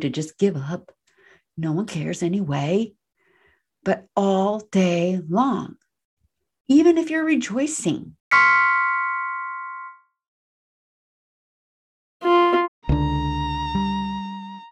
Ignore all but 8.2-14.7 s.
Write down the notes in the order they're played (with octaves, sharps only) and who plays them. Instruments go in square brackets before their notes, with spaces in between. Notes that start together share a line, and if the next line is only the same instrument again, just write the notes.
[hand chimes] C6 C#6 F6 B6 C#7
[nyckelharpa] F4
[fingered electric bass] C#2 D3 [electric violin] A#5
[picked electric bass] G3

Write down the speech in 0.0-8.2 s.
to just give up, no one cares anyway, but all day long. Even if you're rejoicing